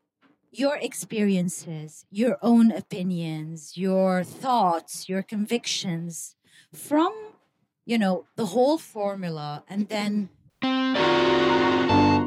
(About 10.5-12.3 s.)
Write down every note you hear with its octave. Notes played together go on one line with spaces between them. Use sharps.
C4
D#3 C4 F4 F#4 G#4 D5 A#5 C6
G1 D4 A5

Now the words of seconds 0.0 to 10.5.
your experiences, your own opinions, your thoughts, your convictions from, you know, the whole formula and then